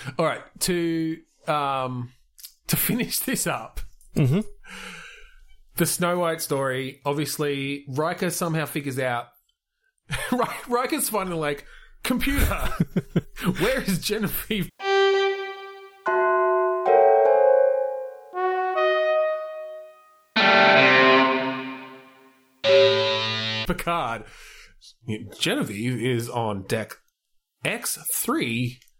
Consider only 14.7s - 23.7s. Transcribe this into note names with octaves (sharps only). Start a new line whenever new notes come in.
G4
F#4 E5 A5 C6 F#6
A4 A#4 C#5 E5 F#5 G5
C5 C#5 G#5
F#4
D#5
G3 A3
C3
A2 G4 C#5